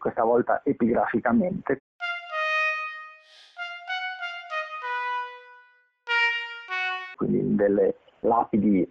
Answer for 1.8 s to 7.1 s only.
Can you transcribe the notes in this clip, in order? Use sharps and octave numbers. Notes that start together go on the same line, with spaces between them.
F5
D#5
F5
F#5
F5
D#5
B4
A#4
F#4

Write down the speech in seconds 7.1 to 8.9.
quindi in delle lapidi